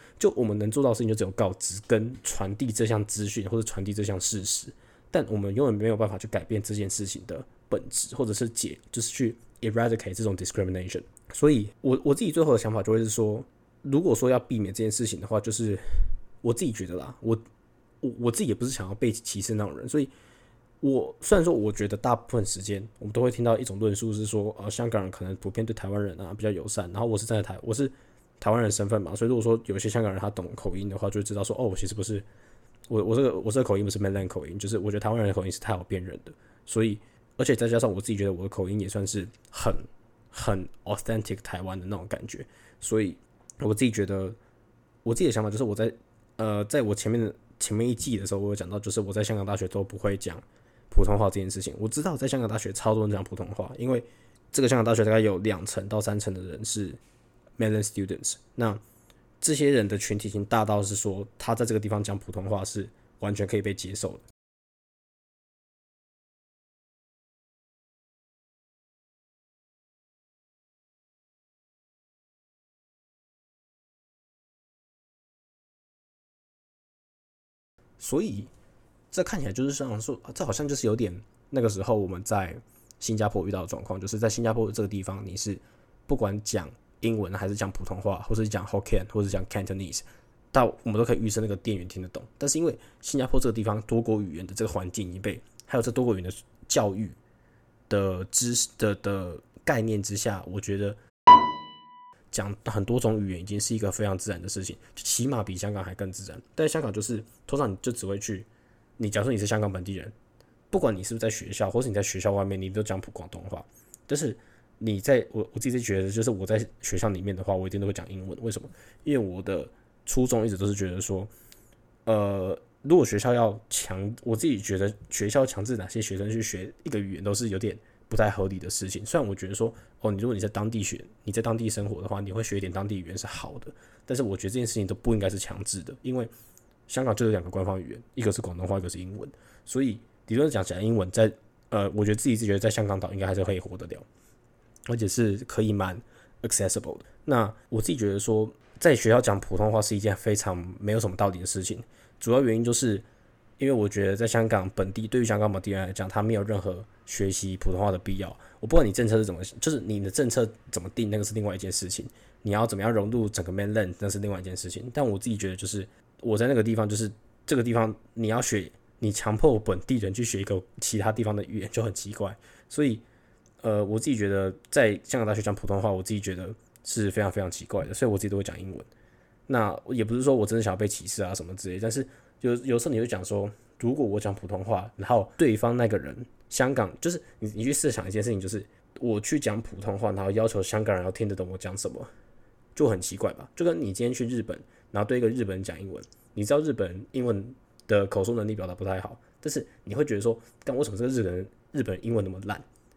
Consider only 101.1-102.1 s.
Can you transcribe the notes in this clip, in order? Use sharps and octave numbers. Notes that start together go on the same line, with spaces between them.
B5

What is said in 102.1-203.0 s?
讲很多种语言已经是一个非常自然的事情，起码比香港还更自然。但香港就是通常你就只会去。你假如说你是香港本地人，不管你是不是在学校，或是你在学校外面，你都讲普广东话。但是你在我我自己觉得，就是我在学校里面的话，我一定都会讲英文。为什么？因为我的初衷一直都是觉得说，呃，如果学校要强，我自己觉得学校强制哪些学生去学一个语言，都是有点不太合理的事情。虽然我觉得说，哦，你如果你在当地学，你在当地生活的话，你会学一点当地语言是好的。但是我觉得这件事情都不应该是强制的，因为。香港就有两个官方语言，一个是广东话，一个是英文。所以理论讲起来，英文在呃，我觉得自己是觉得在香港岛应该还是可以活得了，而且是可以蛮 accessible 的。那我自己觉得说，在学校讲普通话是一件非常没有什么道理的事情。主要原因就是因为我觉得在香港本地，对于香港本地人来讲，他没有任何学习普通话的必要。我不管你政策是怎么，就是你的政策怎么定，那个是另外一件事情。你要怎么样融入整个 mainland，那是另外一件事情。但我自己觉得就是。我在那个地方，就是这个地方，你要学，你强迫本地人去学一个其他地方的语言就很奇怪。所以，呃，我自己觉得在香港大学讲普通话，我自己觉得是非常非常奇怪的。所以我自己都会讲英文。那也不是说我真的想要被歧视啊什么之类，但是有有时候你会讲说，如果我讲普通话，然后对方那个人香港，就是你你去设想一件事情，就是我去讲普通话，然后要求香港人要听得懂我讲什么。就很奇怪吧？就跟你今天去日本，然后对一个日本人讲英文，你知道日本人英文的口述能力表达不太好，但是你会觉得说，但为什么这个日本人日本英文那么烂？